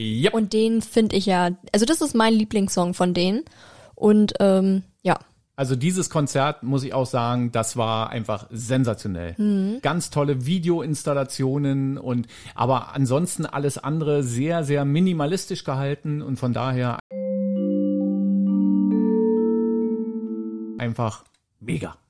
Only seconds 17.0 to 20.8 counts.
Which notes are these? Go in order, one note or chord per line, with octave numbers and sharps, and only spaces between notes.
G3 C5
D4 F4
G3
A#3 D4
A#3 A4
E4
A3
E4